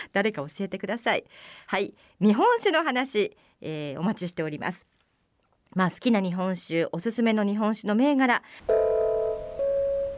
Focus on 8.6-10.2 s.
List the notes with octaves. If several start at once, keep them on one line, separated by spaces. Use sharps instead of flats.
A4 B4 C5 D#5 E5
C#5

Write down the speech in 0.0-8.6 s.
誰か教えてください。はい。日本酒の話、えー、お待ちしております。まあ好きな日本酒、おすすめの日本酒の銘柄、